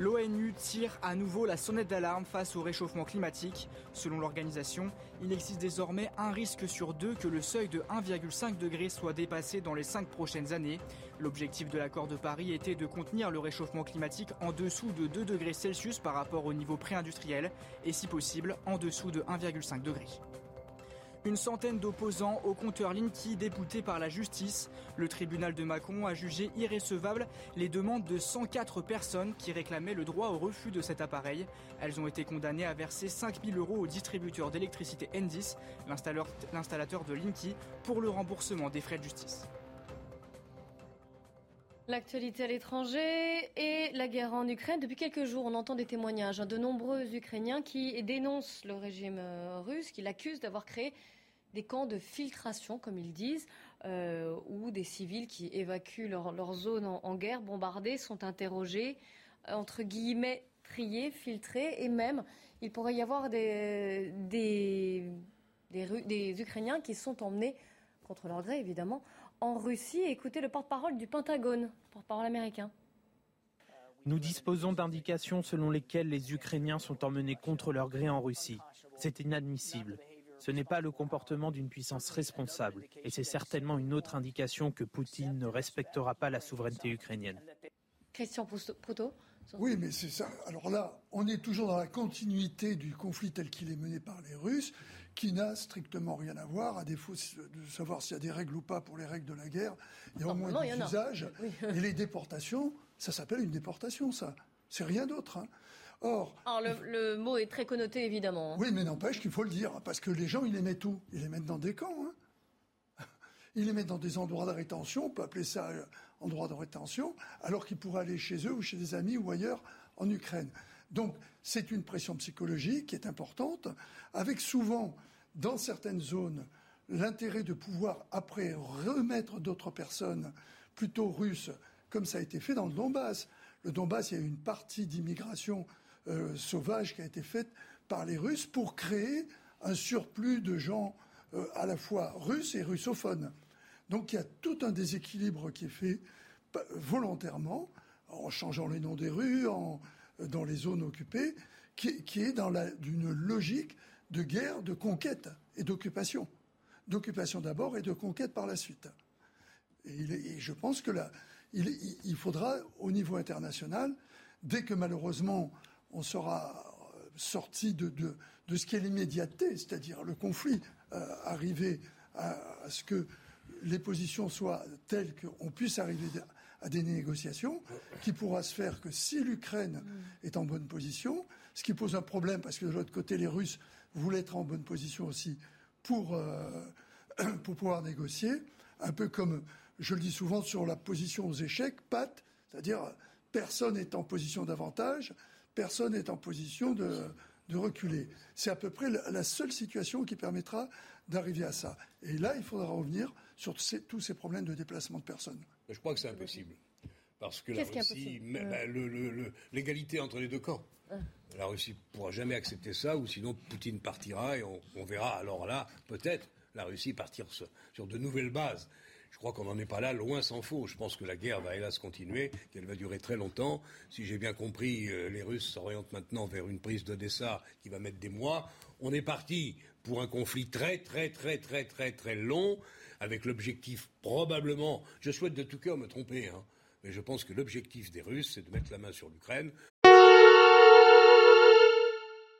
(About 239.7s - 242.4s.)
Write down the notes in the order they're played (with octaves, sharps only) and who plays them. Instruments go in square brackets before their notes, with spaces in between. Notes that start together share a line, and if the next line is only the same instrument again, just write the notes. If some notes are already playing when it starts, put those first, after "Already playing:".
[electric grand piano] F#4 [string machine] A4 F6 [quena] A#4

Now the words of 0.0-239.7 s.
L'ONU tire à nouveau la sonnette d'alarme face au réchauffement climatique. Selon l'organisation, il existe désormais un risque sur deux que le seuil de 1,5 degré soit dépassé dans les cinq prochaines années. L'objectif de l'accord de Paris était de contenir le réchauffement climatique en dessous de 2 degrés Celsius par rapport au niveau pré-industriel et si possible en dessous de 1,5 degré. Une centaine d'opposants au compteur Linky déboutés par la justice. Le tribunal de Macron a jugé irrécevable les demandes de 104 personnes qui réclamaient le droit au refus de cet appareil. Elles ont été condamnées à verser 5000 euros au distributeur d'électricité Endis, l'installateur de Linky, pour le remboursement des frais de justice. L'actualité à l'étranger et la guerre en Ukraine. Depuis quelques jours, on entend des témoignages hein, de nombreux Ukrainiens qui dénoncent le régime euh, russe, qui l'accusent d'avoir créé des camps de filtration, comme ils disent, euh, où des civils qui évacuent leur, zone en, guerre, bombardée, sont interrogés, euh, entre guillemets, triés, filtrés, et même, il pourrait y avoir des, des, des, Ukrainiens qui sont emmenés, contre leur gré évidemment, en Russie. Écoutez le porte-parole du Pentagone, porte-parole américain. Nous disposons d'indications selon lesquelles les Ukrainiens sont emmenés contre leur gré en Russie. C'est inadmissible. Ce n'est pas le comportement d'une puissance responsable. Et c'est certainement une autre indication que Poutine ne respectera pas la souveraineté ukrainienne. Christian Proutot oui, mais c'est ça. Alors là, on est toujours dans la continuité du conflit tel qu'il est mené par les Russes, qui n'a strictement rien à voir, à défaut de savoir s'il y a des règles ou pas pour les règles de la guerre. Il y a au moins des usages. Et les déportations, ça s'appelle une déportation, ça. C'est rien d'autre. Hein. Or, Alors le, mot est très connoté, évidemment. Hein. Oui, mais n'empêche qu'il faut le dire, parce que les gens, ils les mettent où? Ils les mettent dans des camps. Hein. Ils les mettent dans des endroits de rétention, on peut appeler ça euh, endroit de rétention, alors qu'ils pourraient aller chez eux ou chez des amis ou ailleurs en Ukraine. Donc c'est une pression psychologique qui est importante, avec souvent, dans certaines zones, l'intérêt de pouvoir après remettre d'autres personnes plutôt russes, comme ça a été fait dans le Donbass. Le Donbass, il y a une partie d'immigration euh, sauvage qui a été faite par les Russes pour créer un surplus de gens euh, à la fois russes et russophones. Donc il y a tout un déséquilibre qui est fait volontairement, en changeant les noms des rues, dans les zones occupées, qui, est dans une logique de guerre, de conquête et d'occupation. D'occupation d'abord et de conquête par la suite. Et, je pense que là, il, faudra, au niveau international, dès que malheureusement on sera sorti de, ce qui est l'immédiateté, c'est-à-dire le conflit, euh, arriver à, ce que les positions soient telles qu'on puisse arriver à des négociations, qui pourra se faire que si l'Ukraine est en bonne position, ce qui pose un problème parce que de l'autre côté, les Russes voulaient être en bonne position aussi pour, euh, pour pouvoir négocier, un peu comme je le dis souvent sur la position aux échecs, Pat, c'est-à-dire personne n'est en position d'avantage, personne n'est en position de, de reculer. C'est à peu près la seule situation qui permettra d'arriver à ça. Et là, il faudra revenir sur tous ces problèmes de déplacement de personnes. Je crois que c'est impossible. Parce que la Russie, bah, l'égalité entre les deux camps. La Russie ne pourra jamais accepter ça, ou sinon Poutine partira et on, verra alors là, peut-être, la Russie partir sur de nouvelles bases. Je crois qu'on n'en est pas là, loin s'en faut. Je pense que la guerre va hélas continuer, qu'elle va durer très longtemps. Si j'ai bien compris, euh, les Russes s'orientent maintenant vers une prise d'Odessa qui va mettre des mois. On est parti pour un conflit très très très très très très long, avec l'objectif probablement, je souhaite de tout cœur me tromper, hein, mais je pense que l'objectif des Russes, c'est de mettre la main sur l'Ukraine,